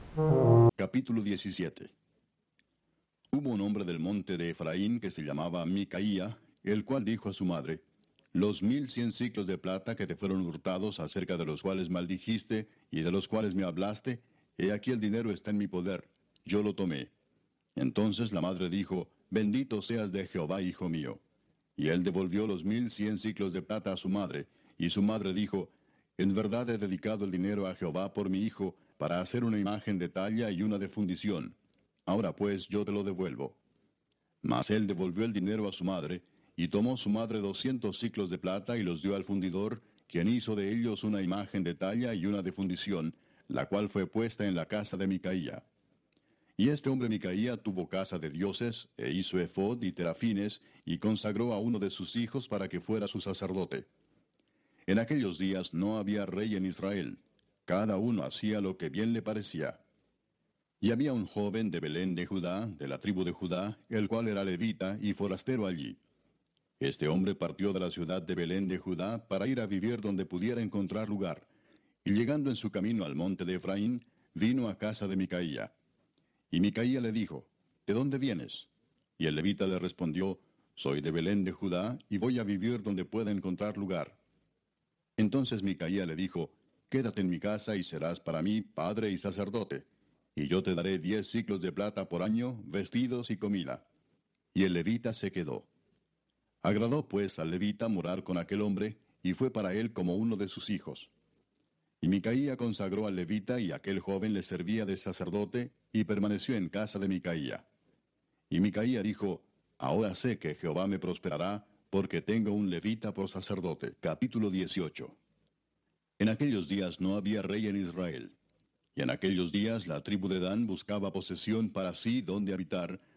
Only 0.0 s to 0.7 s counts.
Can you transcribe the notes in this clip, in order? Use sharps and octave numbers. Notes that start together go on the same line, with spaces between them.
D#3
C3
A#2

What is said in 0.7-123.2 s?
Capítulo 17. Hubo un hombre del monte de Efraín que se llamaba Micaía, el cual dijo a su madre, Los mil cien ciclos de plata que te fueron hurtados, acerca de los cuales maldijiste y de los cuales me hablaste, he aquí el dinero está en mi poder, yo lo tomé. Entonces la madre dijo, Bendito seas de Jehová, hijo mío. Y él devolvió los mil cien ciclos de plata a su madre, y su madre dijo, En verdad he dedicado el dinero a Jehová por mi hijo, para hacer una imagen de talla y una de fundición. Ahora pues yo te lo devuelvo. Mas él devolvió el dinero a su madre, y tomó su madre doscientos ciclos de plata y los dio al fundidor, quien hizo de ellos una imagen de talla y una de fundición, la cual fue puesta en la casa de Micaía. Y este hombre Micaía tuvo casa de dioses, e hizo efod y terafines, y consagró a uno de sus hijos para que fuera su sacerdote. En aquellos días no había rey en Israel, cada uno hacía lo que bien le parecía. Y había un joven de Belén de Judá, de la tribu de Judá, el cual era levita y forastero allí. Este hombre partió de la ciudad de Belén de Judá para ir a vivir donde pudiera encontrar lugar. Y llegando en su camino al monte de Efraín, vino a casa de Micaía. Y Micaía le dijo, ¿De dónde vienes? Y el levita le respondió, Soy de Belén de Judá y voy a vivir donde pueda encontrar lugar. Entonces Micaía le dijo, Quédate en mi casa y serás para mí padre y sacerdote y yo te daré diez ciclos de plata por año, vestidos y comida. Y el levita se quedó. Agradó pues al levita morar con aquel hombre, y fue para él como uno de sus hijos. Y Micaía consagró al levita, y aquel joven le servía de sacerdote, y permaneció en casa de Micaía. Y Micaía dijo, Ahora sé que Jehová me prosperará, porque tengo un levita por sacerdote. Capítulo 18. En aquellos días no había rey en Israel. Y en aquellos días la tribu de Dan buscaba posesión para sí donde habitar,